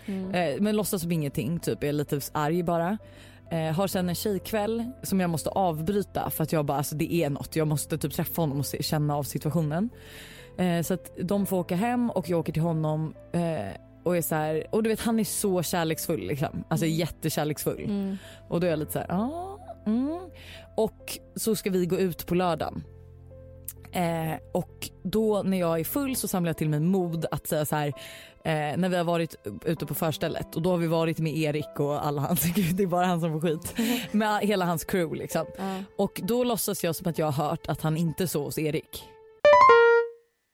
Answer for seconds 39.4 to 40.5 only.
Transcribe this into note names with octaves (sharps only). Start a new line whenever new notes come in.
D5
B5
C6
A#4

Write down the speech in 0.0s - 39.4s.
Eh, men låtsas som ingenting typ, jag är lite arg bara. Eh, har sen en tjejkväll som jag måste avbryta för att jag bara alltså det är något. Jag måste typ träffa honom och se, känna av situationen. Eh, så att de får åka hem och jag åker till honom eh, och är så här, och du vet han är så kärleksfull liksom. Alltså jättekärleksfull. Och då är jag lite så här, ah, mm. Och så ska vi gå ut på lördagen. Eh, och då när jag är full så samlar jag till mig mod att säga så här eh, när vi har varit ute på förstället och då har vi varit med Erik och alla hans, gud det är bara han som får skit, med hela hans crew liksom. Och då låtsas jag som att jag har hört att han inte sov hos Erik.